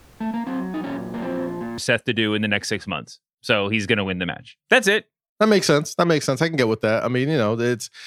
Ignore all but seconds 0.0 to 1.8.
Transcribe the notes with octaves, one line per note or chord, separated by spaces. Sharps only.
A3
A#3
F#3 C4
D#4
A#2 C#4
A#3
F3 C4
A#2